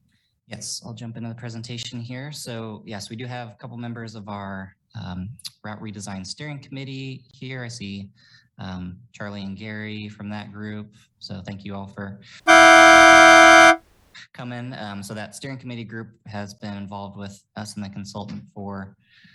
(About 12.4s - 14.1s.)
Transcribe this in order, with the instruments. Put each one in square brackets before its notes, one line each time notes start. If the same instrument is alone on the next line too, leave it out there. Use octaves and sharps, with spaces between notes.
[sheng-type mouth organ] E4 F5 F#5 D6 G6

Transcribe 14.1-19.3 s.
coming. Um, so that steering committee group has been involved with us and the consultant for